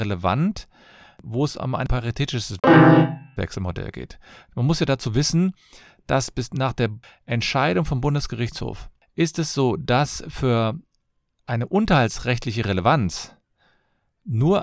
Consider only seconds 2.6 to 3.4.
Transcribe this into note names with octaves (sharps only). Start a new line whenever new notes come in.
C3 D#3 E3 C4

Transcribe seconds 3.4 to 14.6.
Wechselmodell geht. Man muss ja dazu wissen, dass bis nach der Entscheidung vom Bundesgerichtshof ist es so, dass für eine unterhaltsrechtliche Relevanz nur